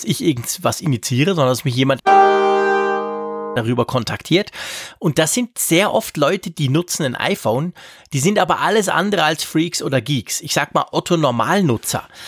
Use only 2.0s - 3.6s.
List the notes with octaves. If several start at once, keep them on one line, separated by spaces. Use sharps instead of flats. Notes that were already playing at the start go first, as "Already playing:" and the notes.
D#3 G#3 G4 G5